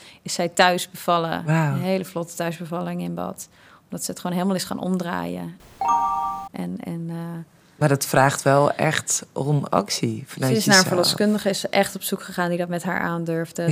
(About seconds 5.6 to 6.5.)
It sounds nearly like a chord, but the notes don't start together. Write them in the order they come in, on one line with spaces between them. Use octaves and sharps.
G5 A#5 D6